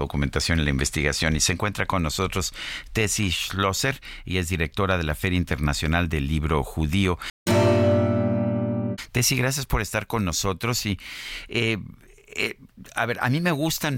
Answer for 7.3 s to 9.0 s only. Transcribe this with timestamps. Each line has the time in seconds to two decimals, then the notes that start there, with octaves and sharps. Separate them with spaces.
7.47 G2 A#2 G3 B3 E5